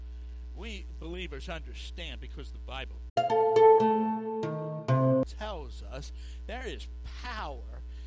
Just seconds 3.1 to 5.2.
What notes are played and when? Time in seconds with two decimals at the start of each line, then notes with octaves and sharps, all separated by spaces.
3.17 F5
3.30 A4
3.56 A4
3.80 A3
4.43 D#3
4.88 C3